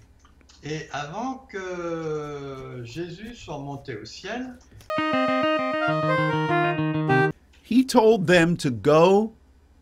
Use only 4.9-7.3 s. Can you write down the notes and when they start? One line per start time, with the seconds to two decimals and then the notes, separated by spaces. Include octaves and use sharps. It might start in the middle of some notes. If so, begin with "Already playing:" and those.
Already playing: D#5
4.98 D#4
5.13 C4
5.28 C4
5.43 D#4
5.59 C4
5.73 D#4
5.81 F5
5.88 D#3 D#5
6.03 D#3
6.08 C5
6.18 D#3
6.29 D#3 A#4
6.49 D#3 F4
6.64 D#4
6.78 D#3
6.94 D#3
7.09 C3 G4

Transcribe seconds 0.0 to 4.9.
Et avant que Jésus soit monté au ciel,